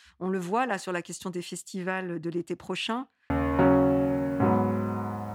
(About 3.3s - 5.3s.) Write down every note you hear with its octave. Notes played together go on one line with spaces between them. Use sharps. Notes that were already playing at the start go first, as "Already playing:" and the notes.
Already playing: D#2 C#3
C#3 F#3 C#4
G#2 F#3 B3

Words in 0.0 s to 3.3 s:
On le voit là sur la question des festivals de l'été prochain